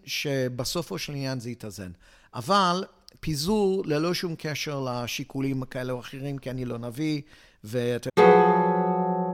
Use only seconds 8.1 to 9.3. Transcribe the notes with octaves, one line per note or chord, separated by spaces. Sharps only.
F3 F#3 G#4 B4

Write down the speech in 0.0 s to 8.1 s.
שבסופו של עניין זה יתאזן. אבל פיזור ללא שום קשר לשיקולים כאלה או אחרים, כי אני לא נביא, ואתה